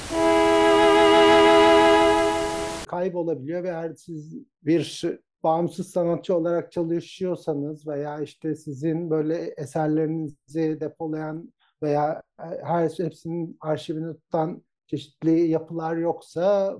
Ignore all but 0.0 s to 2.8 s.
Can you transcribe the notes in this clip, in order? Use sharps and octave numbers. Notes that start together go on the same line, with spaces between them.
E4 G#4